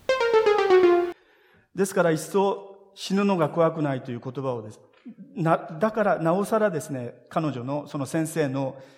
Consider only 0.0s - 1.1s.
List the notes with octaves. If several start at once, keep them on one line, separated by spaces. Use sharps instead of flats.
C5
A#4
A4
G#4
G4
F#4
F4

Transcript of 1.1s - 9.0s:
ですから一層死ぬのが怖くないという言葉をです。な、だからなおさらですね、彼女のその先生の